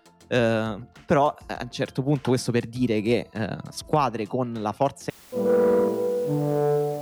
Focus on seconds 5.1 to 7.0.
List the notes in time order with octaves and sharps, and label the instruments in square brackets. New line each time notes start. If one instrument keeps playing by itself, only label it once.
[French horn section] A2 G3 A#3 B4
D3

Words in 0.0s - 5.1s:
Uh, però a un certo punto questo per dire che uh, squadre con la forza